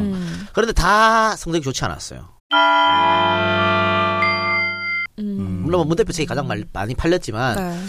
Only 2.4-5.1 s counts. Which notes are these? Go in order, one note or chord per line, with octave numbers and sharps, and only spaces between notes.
D4 E5 G#5 B5 F6 G7
G2 F3 A3
D6
C7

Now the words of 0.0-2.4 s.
음. 그런데 다 성적이 좋지 않았어요.